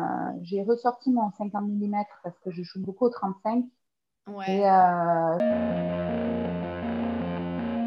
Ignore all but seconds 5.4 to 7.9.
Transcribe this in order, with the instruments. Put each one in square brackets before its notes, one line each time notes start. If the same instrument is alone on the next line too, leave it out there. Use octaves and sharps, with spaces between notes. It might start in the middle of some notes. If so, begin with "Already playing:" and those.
Already playing: [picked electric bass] A#3 [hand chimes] D#5
[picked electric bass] F2
F3
F2
A#3
F2
F3
F2
A#3
F2
F3
F2
A#3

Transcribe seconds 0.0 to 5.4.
j'ai ressorti mon 50 mm parce que je joue beaucoup au 35 et euh,